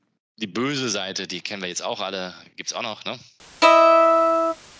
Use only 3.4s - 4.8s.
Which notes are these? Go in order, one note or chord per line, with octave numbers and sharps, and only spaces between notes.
E4 D#5 E5